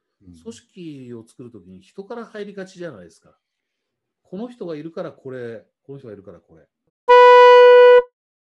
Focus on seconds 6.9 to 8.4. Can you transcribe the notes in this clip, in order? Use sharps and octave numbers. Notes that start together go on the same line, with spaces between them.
B4 B5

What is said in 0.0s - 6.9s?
うん組織を作るときに人から入りがちじゃないですか。この人がいるからこれ、この人がいるからこれ。